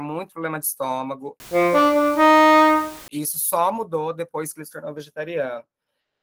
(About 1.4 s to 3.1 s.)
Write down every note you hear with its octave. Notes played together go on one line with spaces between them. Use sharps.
F3
D4
D4
D#4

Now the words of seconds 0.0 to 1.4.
muito problema de estômago,